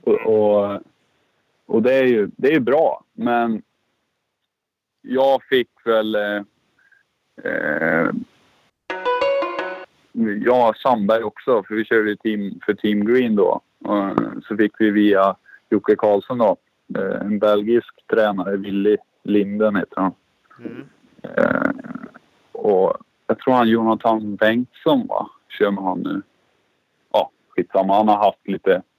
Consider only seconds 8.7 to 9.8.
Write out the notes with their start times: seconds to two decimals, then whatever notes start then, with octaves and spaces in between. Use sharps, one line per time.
8.90 F#3
9.05 B4
9.21 C#5
9.42 F4
9.59 F#3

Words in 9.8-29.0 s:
jag och Sandberg också, för vi körde team, för Team Green då. Och, så fick vi via Jocke Karlsson då, eh, en belgisk tränare, Willy Linden heter han. Mm. Eh, och jag tror han Jonathan Bengtsson va, kör med han nu. Ja, skitsamma. Han har haft lite